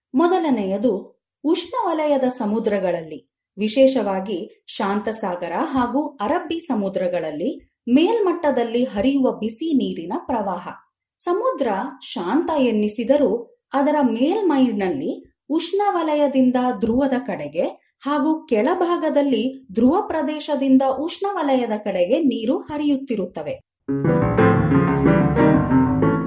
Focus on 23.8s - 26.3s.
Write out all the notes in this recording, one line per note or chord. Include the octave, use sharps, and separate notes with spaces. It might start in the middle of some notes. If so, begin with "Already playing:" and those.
C#3
E3 G3 B3
A#1
A2 F3 A3 C4
D#2
C#3 F3
C#2
C#3 E3 G3
D2
C3 D#3 G3 A#3
G1
F2 C3
G#1
E3 A3 C#4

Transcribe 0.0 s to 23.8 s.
ಮೊದಲನೆಯದು ಉಷ್ಣವಲಯದ ಸಮುದ್ರಗಳಲ್ಲಿ, ವಿಶೇಷವಾಗಿ ಶಾಂತಸಾಗರ ಹಾಗೂ ಅರಬ್ಬಿ ಸಮುದ್ರಗಳಲ್ಲಿ ಮೇಲ್ಮಟ್ಟದಲ್ಲಿ ಹರಿಯುವ ಬಿಸಿ ನೀರಿನ ಪ್ರವಾಹ. ಸಮುದ್ರ ಶಾಂತ ಎನ್ನಿಸಿದರೂ ಅದರ ಮೇಲ್ಮೈನಲ್ಲಿ ಉಷ್ಣವಲಯದಿಂದ ಧ್ರುವದ ಕಡೆಗೆ ಹಾಗೂ ಕೆಳಭಾಗದಲ್ಲಿ ಧ್ರುವ ಪ್ರದೇಶದಿಂದ ಉಷ್ಣವಲಯದ ಕಡೆಗೆ ನೀರು ಹರಿಯುತ್ತಿರುತ್ತವೆ.